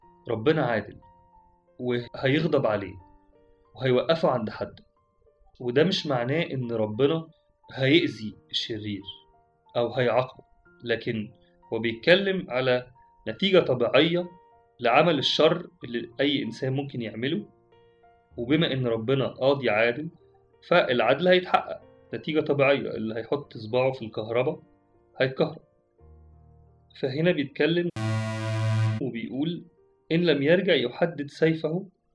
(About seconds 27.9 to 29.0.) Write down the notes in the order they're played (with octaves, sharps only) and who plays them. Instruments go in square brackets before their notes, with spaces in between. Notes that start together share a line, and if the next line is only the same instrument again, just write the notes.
[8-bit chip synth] A2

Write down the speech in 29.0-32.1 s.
وبيقول إن لم يرجع يحدد سيفه